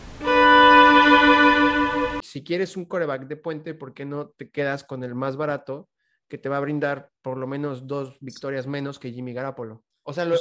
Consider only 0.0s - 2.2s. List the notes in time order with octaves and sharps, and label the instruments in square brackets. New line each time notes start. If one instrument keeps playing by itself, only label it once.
[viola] D4 B4